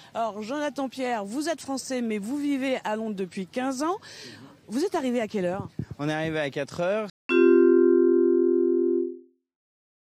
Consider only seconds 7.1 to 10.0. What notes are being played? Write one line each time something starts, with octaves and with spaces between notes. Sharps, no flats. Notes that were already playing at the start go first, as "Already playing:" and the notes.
C4 F4 G4